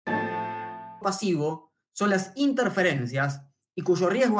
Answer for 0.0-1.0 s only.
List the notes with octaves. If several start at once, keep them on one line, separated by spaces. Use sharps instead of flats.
A2 F3 A3 C4 A5